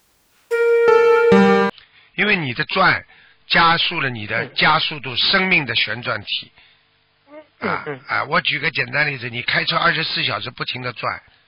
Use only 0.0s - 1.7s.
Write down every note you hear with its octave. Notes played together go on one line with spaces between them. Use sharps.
A#4
A4
G3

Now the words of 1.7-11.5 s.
因为你的转加速了你的嗯加速度生命的旋转体。啊啊！我举个简单例子，你开车二十四小时不停的转，